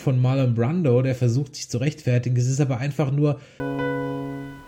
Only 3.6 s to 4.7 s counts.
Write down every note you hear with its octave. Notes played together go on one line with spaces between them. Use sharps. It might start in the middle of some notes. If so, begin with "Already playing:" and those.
Already playing: C#3 B4
B4